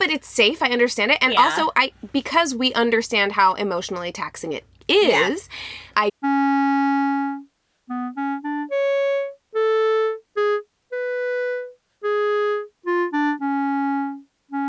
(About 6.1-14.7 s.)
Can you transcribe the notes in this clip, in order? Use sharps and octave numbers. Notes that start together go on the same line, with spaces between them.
C#4
B3
C#4
D4
C#5
A4
G#4
B4
G#4
F4
D4
C#4
C#4